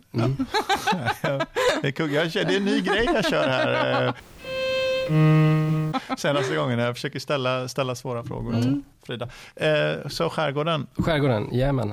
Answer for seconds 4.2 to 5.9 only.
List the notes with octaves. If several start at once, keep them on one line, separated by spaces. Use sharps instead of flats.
C5
D#3